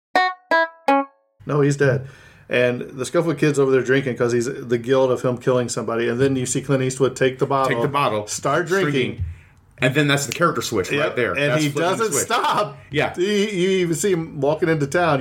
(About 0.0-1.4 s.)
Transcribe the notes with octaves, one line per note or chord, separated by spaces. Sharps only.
F#4
E4
C#4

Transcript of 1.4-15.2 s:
No, he's dead." And the Schofield kid's over there drinking because he's the guilt of him killing somebody. And then you see Clint Eastwood take the bottle, Take the bottle, start drinking. And then that's the character switch right there. And That's he doesn't switch. stop. Yeah. You, you even see him walking into town.